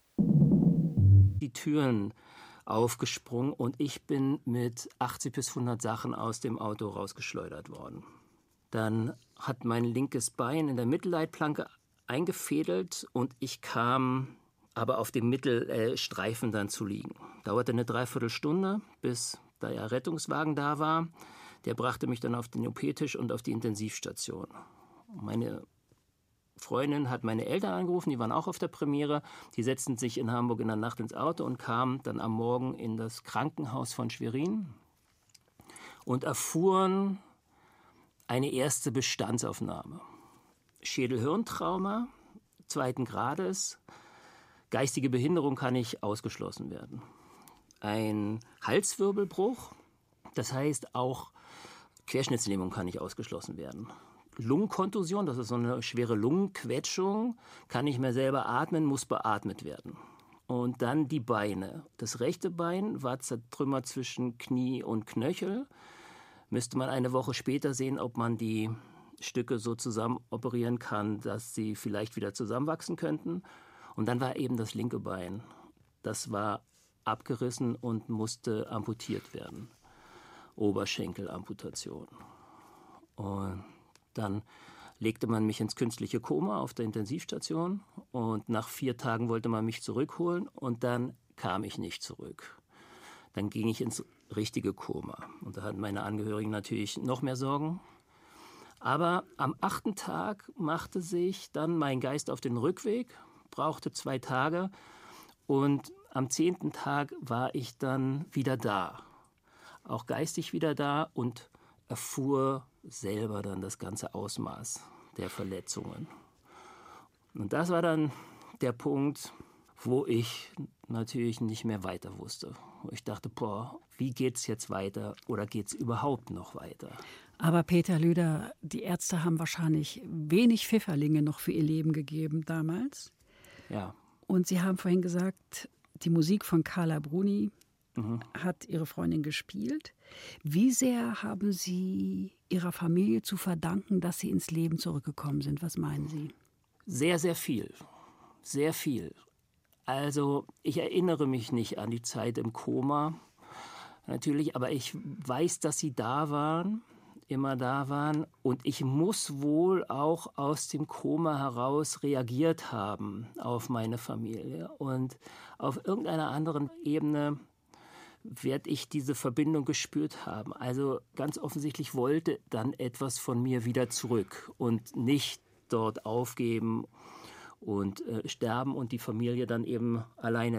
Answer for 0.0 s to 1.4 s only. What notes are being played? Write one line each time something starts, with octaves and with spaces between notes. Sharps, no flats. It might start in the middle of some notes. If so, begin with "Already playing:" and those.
D#3
D3
D#3
F3
D#3
G2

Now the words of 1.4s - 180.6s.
die Türen aufgesprungen und ich bin mit 80 bis 100 Sachen aus dem Auto rausgeschleudert worden. Dann hat mein linkes Bein in der Mittelleitplanke eingefädelt und ich kam aber auf dem Mittelstreifen dann zu liegen. Dauerte eine Dreiviertelstunde, bis der Rettungswagen da war. Der brachte mich dann auf den OP-Tisch und auf die Intensivstation. Meine Freundin hat meine Eltern angerufen, die waren auch auf der Premiere. Die setzten sich in Hamburg in der Nacht ins Auto und kamen dann am Morgen in das Krankenhaus von Schwerin und erfuhren eine erste Bestandsaufnahme. Schädelhirntrauma zweiten Grades, geistige Behinderung kann nicht ausgeschlossen werden. Ein Halswirbelbruch, das heißt auch Querschnittslähmung kann nicht ausgeschlossen werden. Lungenkontusion, das ist so eine schwere Lungenquetschung, kann nicht mehr selber atmen, muss beatmet werden. Und dann die Beine. Das rechte Bein war zertrümmert zwischen Knie und Knöchel. Müsste man eine Woche später sehen, ob man die Stücke so zusammen operieren kann, dass sie vielleicht wieder zusammenwachsen könnten. Und dann war eben das linke Bein. Das war abgerissen und musste amputiert werden. Oberschenkelamputation. Und dann legte man mich ins künstliche Koma auf der Intensivstation und nach vier Tagen wollte man mich zurückholen und dann kam ich nicht zurück. Dann ging ich ins richtige Koma und da hatten meine Angehörigen natürlich noch mehr Sorgen. Aber am achten Tag machte sich dann mein Geist auf den Rückweg, brauchte zwei Tage und am zehnten Tag war ich dann wieder da, auch geistig wieder da und erfuhr selber dann das ganze Ausmaß der Verletzungen. Und das war dann der Punkt, wo ich natürlich nicht mehr weiter wusste. Ich dachte, boah, wie geht's jetzt weiter oder geht's überhaupt noch weiter? Aber Peter Lüder, die Ärzte haben wahrscheinlich wenig Pfifferlinge noch für ihr Leben gegeben damals. Ja. Und Sie haben vorhin gesagt, die Musik von Carla Bruni hat Ihre Freundin gespielt. Wie sehr haben Sie Ihrer Familie zu verdanken, dass Sie ins Leben zurückgekommen sind? Was meinen Sie? Sehr, sehr viel. Sehr viel. Also ich erinnere mich nicht an die Zeit im Koma. natürlich, aber ich weiß, dass sie da waren immer da waren. Und ich muss wohl auch aus dem Koma heraus reagiert haben auf meine Familie. Und auf irgendeiner anderen Ebene werde ich diese Verbindung gespürt haben. Also ganz offensichtlich wollte dann etwas von mir wieder zurück und nicht dort aufgeben und äh, sterben und die Familie dann eben alleine